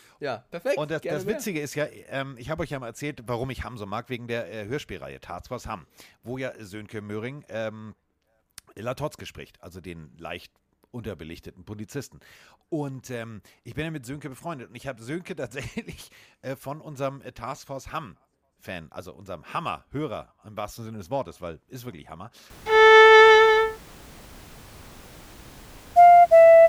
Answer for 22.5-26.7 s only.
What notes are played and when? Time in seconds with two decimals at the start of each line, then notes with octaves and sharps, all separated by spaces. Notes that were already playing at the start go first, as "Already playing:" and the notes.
22.69 A4
25.96 F5
26.31 E5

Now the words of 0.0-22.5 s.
Ja, perfekt. Und das, das. Witzige ist ja, ähm, ich habe euch ja mal erzählt, warum ich Hamm so mag, wegen der äh, Hörspielreihe Tarzwas Hamm, wo ja Sönke Möhring ähm, Latotzke spricht, also den leicht unterbelichteten Polizisten. Und ähm, ich bin ja mit Sönke befreundet und ich habe Sönke tatsächlich äh, von unserem äh, Taskforce Hamm Fan, also unserem Hammer-Hörer im wahrsten Sinne des Wortes, weil ist wirklich Hammer,